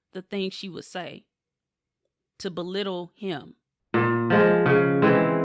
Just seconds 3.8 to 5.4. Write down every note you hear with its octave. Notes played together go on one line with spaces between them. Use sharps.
A#2
F3 G#3
C#3
E3 G#3 C4